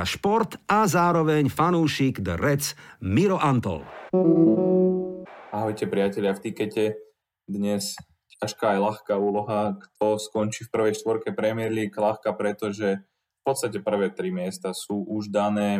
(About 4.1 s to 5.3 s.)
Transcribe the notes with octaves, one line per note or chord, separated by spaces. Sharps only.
F#3
E3
E3
A2
F#3